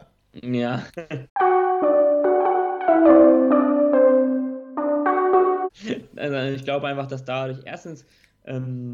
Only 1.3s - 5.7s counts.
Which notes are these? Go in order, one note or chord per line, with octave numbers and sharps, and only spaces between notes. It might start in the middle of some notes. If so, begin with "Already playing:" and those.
G5
F#4 F#5
D4 D5
F#4 F#5
G5
F#4 F#5
F#5
E4 E5
D5
C4 C5
D4 D5
C4 C5
D4 D5
F#4 F#5
F#4 F#5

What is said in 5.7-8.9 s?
also ich glaube einfach, dass dadurch erstens